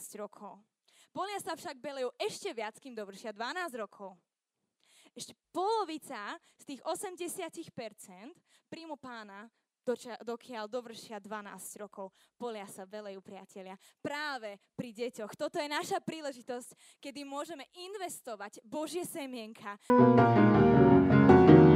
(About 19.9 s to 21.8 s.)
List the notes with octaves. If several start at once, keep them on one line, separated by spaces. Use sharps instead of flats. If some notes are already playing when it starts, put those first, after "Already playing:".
Already playing: B3 B4
B2 A#3
A#2 A#3 A#4
G#3 D#4
D#2
C#3 F#3
F#2
C#3 G#3
F2 F#4
D#3 F#3 A#3 D#4